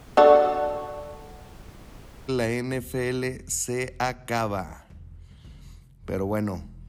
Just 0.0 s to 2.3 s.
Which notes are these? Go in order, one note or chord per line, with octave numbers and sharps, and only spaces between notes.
D4 F#4 A4